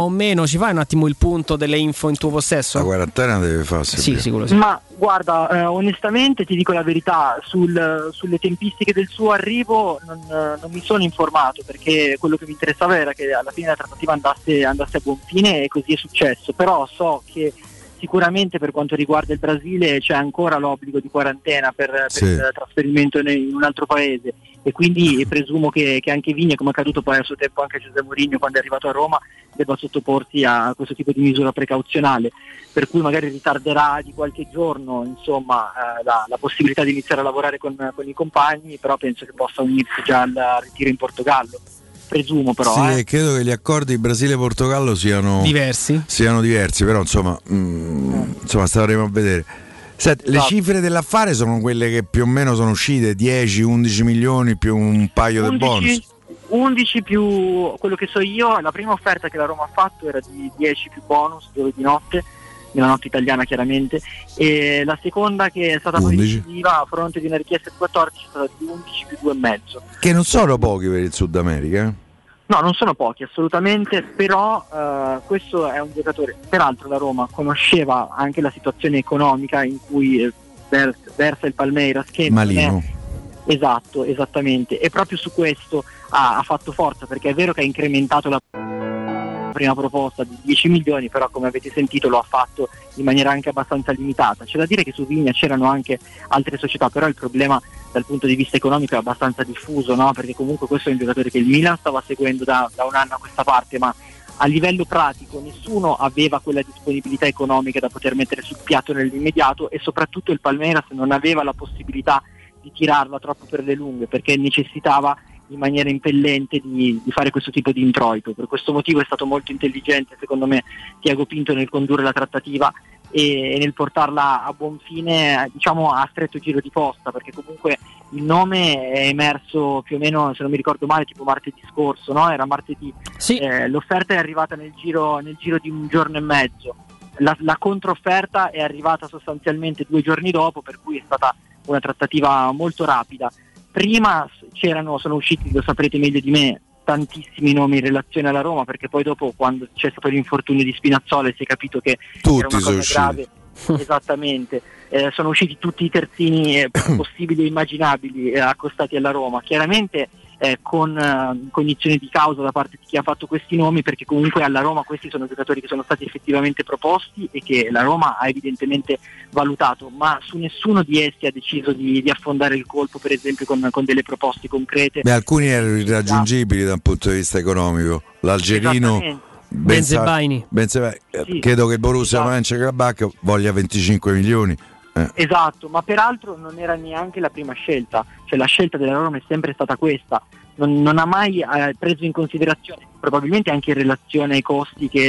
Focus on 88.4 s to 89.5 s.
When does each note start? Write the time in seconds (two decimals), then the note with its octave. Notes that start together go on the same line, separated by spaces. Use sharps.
88.54 A2 B4
88.81 A2 C#5
89.08 E3 F#5
89.35 A3 A5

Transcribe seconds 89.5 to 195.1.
prima proposta di 10 milioni, però come avete sentito lo ha fatto in maniera anche abbastanza limitata. C'è da dire che su Vigna c'erano anche altre società, però il problema dal punto di vista economico è abbastanza diffuso, no? perché comunque questo è un giocatore che il Milan stava seguendo da, da un anno a questa parte, ma a livello pratico nessuno aveva quella disponibilità economica da poter mettere sul piatto nell'immediato e soprattutto il Palmeiras non aveva la possibilità di tirarla troppo per le lunghe perché necessitava in maniera impellente di, di fare questo tipo di introito. Per questo motivo è stato molto intelligente secondo me Tiago Pinto nel condurre la trattativa e, nel portarla a buon fine diciamo a stretto giro di posta perché comunque il nome è emerso più o meno se non mi ricordo male tipo martedì scorso no? era martedì. Eh, l'offerta è arrivata nel giro, nel giro di un giorno e mezzo. La, la controfferta è arrivata sostanzialmente due giorni dopo per cui è stata una trattativa molto rapida. Prima c'erano, sono usciti, lo saprete meglio di me, tantissimi nomi in relazione alla Roma, perché poi dopo quando c'è stato l'infortunio di Spinazzola si è capito che Tutti era una sono cosa grave. Esattamente, Eh, sono usciti tutti i terzini eh, possibili e immaginabili eh, accostati alla Roma. Chiaramente eh, con eh, cognizione di causa da parte di chi ha fatto questi nomi, perché comunque alla Roma questi sono giocatori che sono stati effettivamente proposti e che la Roma ha evidentemente valutato, ma su nessuno di essi ha deciso di, di affondare il colpo, per esempio con, con delle proposte concrete. Beh, alcuni erano irraggiungibili da un punto di vista economico. L'algerino. Benzebaini. Benzebaini. Eh, Sì. Credo che Borussia Mönchengladbach voglia 25 milioni. Eh. Esatto, ma peraltro non era neanche la prima scelta, cioè la scelta della Roma è sempre stata questa, non, non ha mai eh, preso in considerazione, probabilmente anche in relazione ai costi che